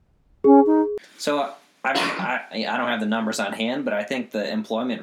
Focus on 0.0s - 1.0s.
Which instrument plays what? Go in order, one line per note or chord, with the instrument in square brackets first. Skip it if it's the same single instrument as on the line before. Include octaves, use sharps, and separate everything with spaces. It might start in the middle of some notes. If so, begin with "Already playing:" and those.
[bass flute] C#4 [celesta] G#4
[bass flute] D#4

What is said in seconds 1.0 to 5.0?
so I, I I don't have the numbers on hand, but I think the employment